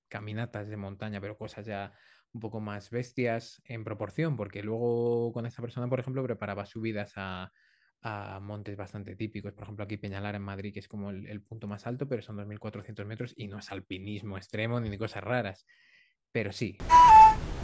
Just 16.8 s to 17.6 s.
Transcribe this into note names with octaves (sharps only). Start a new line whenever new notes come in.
B5
A5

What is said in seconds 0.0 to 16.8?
caminatas de montaña, pero cosas ya un poco más bestias en proporción, porque luego con esa persona, por ejemplo, preparaba subidas a, a montes bastante típicos. Por ejemplo, aquí Peñalar en Madrid, que es como el, el punto más alto, pero son 2.400 metros y no es alpinismo extremo ni cosas raras. Pero sí,